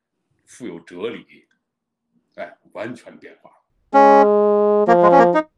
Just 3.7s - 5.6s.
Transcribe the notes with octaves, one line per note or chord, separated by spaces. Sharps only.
G#3 C#4
F3 A#3
G#3
C#4
A#3
D#4